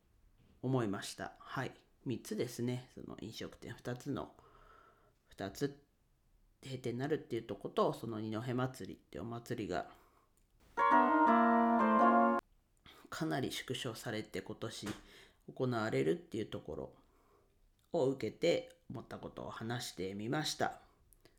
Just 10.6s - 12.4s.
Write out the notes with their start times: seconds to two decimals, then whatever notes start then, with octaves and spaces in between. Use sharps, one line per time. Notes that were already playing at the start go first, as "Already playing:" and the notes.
10.77 A#4 C#5 C6
10.91 B3 D4 A#4 E5
11.09 D#4
11.27 A#3 E4 D5
11.79 A3 C5 D5 C6
11.99 A#3 C#4 F4 C#5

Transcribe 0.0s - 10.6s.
思いました。はい。3つですねその飲食店2つの 2つ 閉店になるっていうとことその二戸祭りってお祭りが